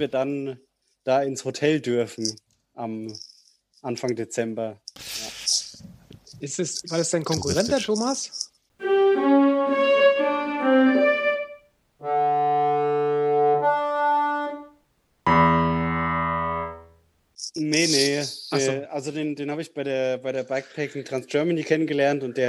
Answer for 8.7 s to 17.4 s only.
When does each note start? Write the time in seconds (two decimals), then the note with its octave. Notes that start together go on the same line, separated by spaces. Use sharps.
8.82 G4
9.19 C#4
9.72 C#5
10.17 D4
10.60 C4
10.93 D5
12.02 D3
13.62 D4
15.27 E2 B5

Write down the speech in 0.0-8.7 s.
wir dann da ins Hotel dürfen am Anfang Dezember. Ja. Ist es, war das dein Konkurrent, der Thomas?